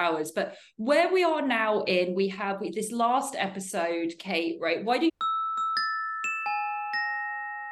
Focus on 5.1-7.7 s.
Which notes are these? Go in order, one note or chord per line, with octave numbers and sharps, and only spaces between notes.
E6
E6
A6
E7
G#5
A#6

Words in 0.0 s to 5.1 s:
hours, but where we are now in, we have this last episode, Kate, right? Why don't